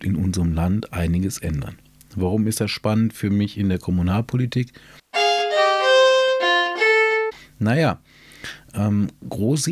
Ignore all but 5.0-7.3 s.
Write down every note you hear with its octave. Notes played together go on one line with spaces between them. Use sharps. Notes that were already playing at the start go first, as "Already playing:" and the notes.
G#4 F5
G4 D#5
C5
F4
A4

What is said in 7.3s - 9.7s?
Naja, ähm, große